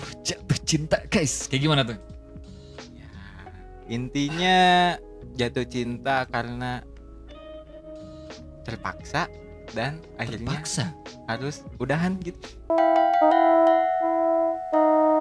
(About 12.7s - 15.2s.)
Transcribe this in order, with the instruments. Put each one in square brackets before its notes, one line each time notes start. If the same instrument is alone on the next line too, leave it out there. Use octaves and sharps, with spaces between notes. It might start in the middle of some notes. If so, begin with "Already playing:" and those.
Already playing: [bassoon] E4
[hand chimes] F5 G5
F5 G5
F5 G5
[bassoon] D#4
[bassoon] E4 [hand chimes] E5 F#5
[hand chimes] E5 F#5
[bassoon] E4
[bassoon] D#4 [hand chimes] E5 F#5